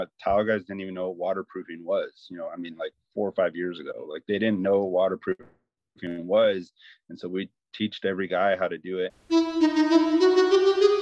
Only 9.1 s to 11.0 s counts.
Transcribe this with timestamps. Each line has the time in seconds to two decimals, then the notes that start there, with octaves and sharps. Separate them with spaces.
9.30 E4
9.60 D#4
9.75 D#4
9.90 E4
10.20 F#4
10.36 F#4
10.50 G4
10.65 G4
10.80 G#4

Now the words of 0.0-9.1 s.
tile guys didn't even know what waterproofing was, you know, I mean, like four or five years ago, like they didn't know waterproofing was. And so we teach every guy how to do it.